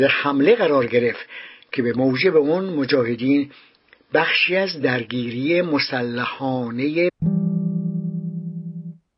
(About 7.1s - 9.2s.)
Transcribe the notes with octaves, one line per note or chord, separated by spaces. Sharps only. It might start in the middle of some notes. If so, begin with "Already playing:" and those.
E3 F3 G3